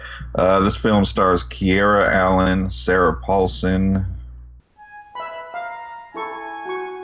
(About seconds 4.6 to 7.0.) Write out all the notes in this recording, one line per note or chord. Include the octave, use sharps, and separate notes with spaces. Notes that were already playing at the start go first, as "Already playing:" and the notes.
G#5
B4 E5 B5
F5 A#5
E4 A4 G#5 C#6
F#4 C#6